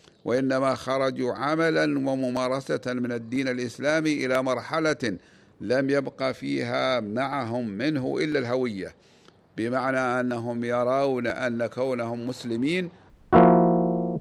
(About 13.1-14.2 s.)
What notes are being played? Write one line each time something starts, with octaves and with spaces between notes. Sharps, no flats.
F3 A#3 E4 F#4